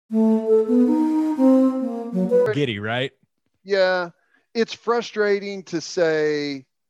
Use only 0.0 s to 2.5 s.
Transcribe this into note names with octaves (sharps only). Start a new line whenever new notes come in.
A3
A4
B3
D#4
C4
A#3
F#3
B4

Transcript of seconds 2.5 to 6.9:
Giddey, right? Yeah, it's frustrating to say,